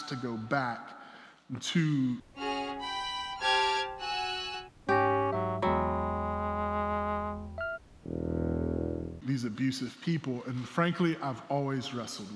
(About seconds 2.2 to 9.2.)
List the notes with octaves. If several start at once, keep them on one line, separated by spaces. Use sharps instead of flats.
C#4 F#4 G#4 F6
G5 B5
G4 C5 A5 F6 G#6 D7
F#4 G#5 E6 F#6
G#2 C#4 G4 D6 A#6
G#2 F#3 E5
E2 F#3 G#3 E5 G5 B5
E5 F6
E1 E2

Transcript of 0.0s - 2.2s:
to go back to